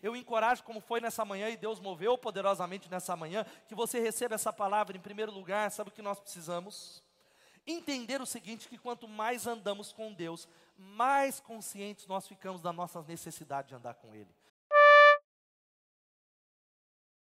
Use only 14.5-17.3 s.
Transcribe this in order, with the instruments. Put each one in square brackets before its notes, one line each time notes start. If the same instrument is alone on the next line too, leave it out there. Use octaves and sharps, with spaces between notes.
[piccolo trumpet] D5